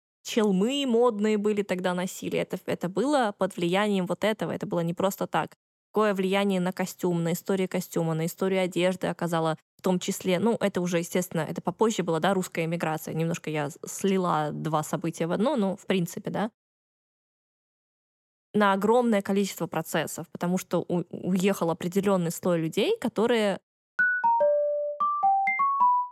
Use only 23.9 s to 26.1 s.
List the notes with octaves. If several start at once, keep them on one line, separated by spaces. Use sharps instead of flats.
F#6
A#5
D5
D6
G5
C7
C#6
B5